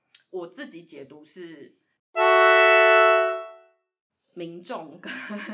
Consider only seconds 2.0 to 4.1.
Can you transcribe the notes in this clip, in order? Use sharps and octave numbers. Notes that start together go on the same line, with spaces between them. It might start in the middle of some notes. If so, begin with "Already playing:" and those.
F#4 A4 E5